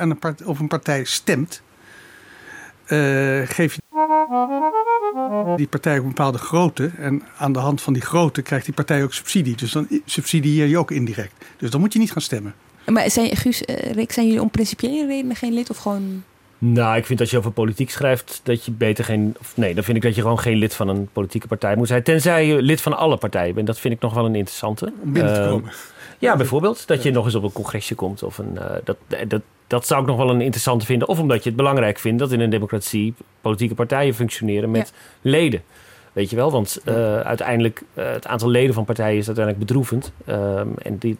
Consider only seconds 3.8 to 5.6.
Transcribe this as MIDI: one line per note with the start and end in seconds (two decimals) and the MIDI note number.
3.95 4.04 63
4.08 4.22 63
4.29 4.44 59
4.47 4.58 61
4.59 4.68 63
4.73 4.81 69
4.85 4.97 70
5.01 5.09 68
5.14 5.27 60
5.27 5.41 56
5.42 5.55 53